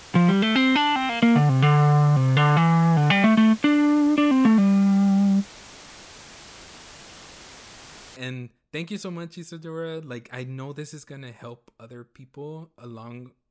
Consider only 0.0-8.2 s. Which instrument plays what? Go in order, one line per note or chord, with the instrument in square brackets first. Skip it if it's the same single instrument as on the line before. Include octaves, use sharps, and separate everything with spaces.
[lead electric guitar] F3
G3
A3
C4
D4
C4
A#3
A#3
D3
C3
D3
C3
D3
E3
D3
G3
A3
A3
D4
D4
C4
A3
G3